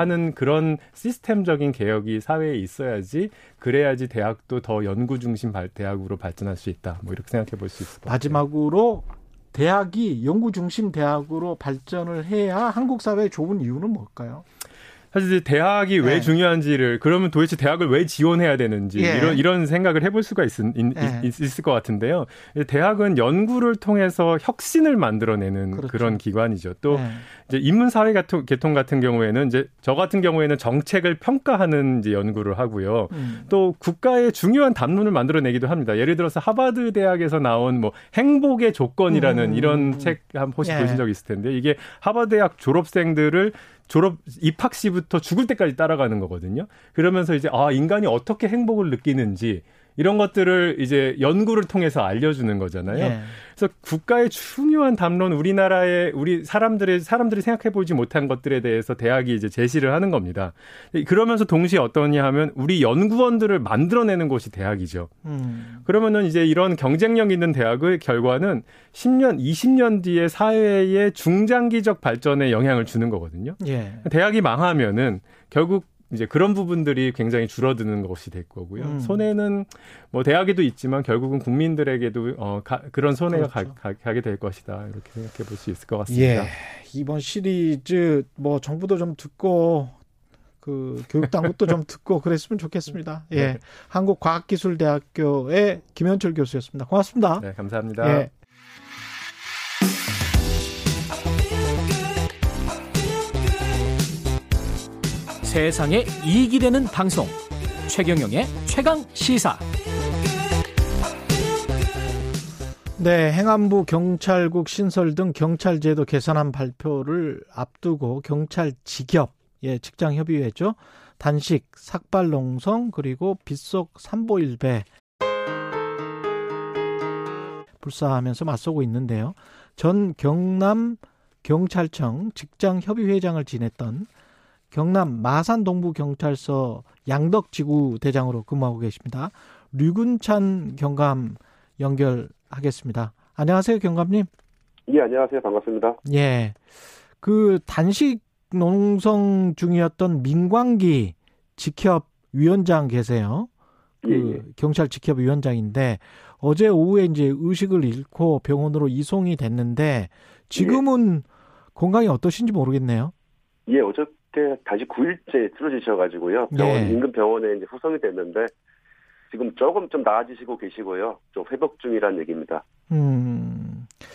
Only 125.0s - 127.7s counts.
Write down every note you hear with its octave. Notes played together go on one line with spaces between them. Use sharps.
G#3 C5
D#3
D#3 A4
D#3
G#3 G#4
D#3
D#3 G#4
D#3
F#3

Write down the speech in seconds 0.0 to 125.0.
하는 그런 시스템적인 개혁이 사회에 있어야지 그래야지 대학도 더 연구 중심 발- 대학으로 발전할 수 있다. 뭐 이렇게 생각해 볼 수 있을 것. 마지막으로 대학이 연구 중심 대학으로 발전을 해야 한국 사회에 좋은 이유는 뭘까요? 사실 대학이 왜 네. 중요한지를 그러면 도대체 대학을 왜 지원해야 되는지 예. 이런 이런 생각을 해볼 수가 있, 있, 예. 있을 것 같은데요. 대학은 연구를 통해서 혁신을 만들어내는 그렇죠. 그런 기관이죠. 또 네. 이제 인문사회 계통, 계통 같은 경우에는 이제 저 같은 경우에는 정책을 평가하는 이제 연구를 하고요. 음. 또 국가의 중요한 담론을 만들어내기도 합니다. 예를 들어서 하버드 대학에서 나온 뭐 행복의 조건이라는 음. 이런 책 한 혹시 예. 보신 적 있을 텐데 이게 하버드 대학 졸업생들을 졸업 입학 시부터 죽을 때까지 따라가는 거거든요. 그러면서 이제 아 인간이 어떻게 행복을 느끼는지 이런 것들을 이제 연구를 통해서 알려주는 거잖아요. 예. 그래서 국가의 중요한 담론, 우리나라의 우리 사람들의 사람들이 생각해 보지 못한 것들에 대해서 대학이 이제 제시를 하는 겁니다. 그러면서 동시에 어떠냐 하면 우리 연구원들을 만들어내는 곳이 대학이죠. 음. 그러면은 이제 이런 경쟁력 있는 대학의 결과는 10년, 20년 뒤에 사회의 중장기적 발전에 영향을 주는 거거든요. 예. 대학이 망하면은 결국 이제 그런 부분들이 굉장히 줄어드는 것이 될 거고요. 음. 손해는 뭐 대학에도 있지만 결국은 국민들에게도 어 가, 그런 손해가 그렇죠. 가, 가, 게될 것이다 이렇게 생각해 볼 수 있을 것 같습니다. 예. 이번 시리즈 뭐 정부도 좀 듣고 그 교육 당국도 좀 듣고 그랬으면 좋겠습니다. 예. 네. 한국과학기술대학교의 김현철 교수였습니다. 고맙습니다. 네, 감사합니다. 예. 세상에 이익이 되는 방송 최경영의 최강 시사 네, 행안부 경찰국 신설 등 경찰 제도 개선안 발표를 앞두고 경찰 직업, 예, 직장 협의회죠. 단식, 삭발 농성, 그리고 빗속 삼보일배